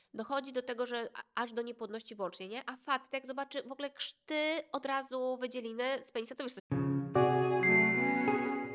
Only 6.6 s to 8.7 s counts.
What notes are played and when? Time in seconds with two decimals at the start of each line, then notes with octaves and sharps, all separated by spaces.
6.72 C#3 F3
7.15 C3 F#4 G#4 D5
7.63 F#3 A3 C7
7.96 B3 C#4
8.28 G#4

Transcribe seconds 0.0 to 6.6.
Dochodzi do tego, że aż do niepłodności włącznie, nie? A facet jak zobaczy w ogóle krzty, od razu wydzieliny z penisa, to wiesz co